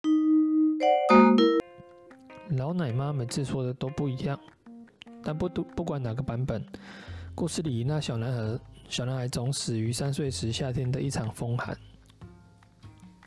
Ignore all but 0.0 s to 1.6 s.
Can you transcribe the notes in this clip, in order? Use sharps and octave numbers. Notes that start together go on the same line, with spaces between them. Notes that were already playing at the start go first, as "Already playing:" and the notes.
D#4
C5 D5 F#5
G#3 A#3 F#4 C5 G#5 D#6
E4 A#4